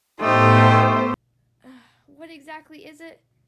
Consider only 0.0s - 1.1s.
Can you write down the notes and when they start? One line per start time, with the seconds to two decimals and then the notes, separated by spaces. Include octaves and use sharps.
0.21 A2 A3 B3 D#4 G4 C5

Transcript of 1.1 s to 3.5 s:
What exactly is it?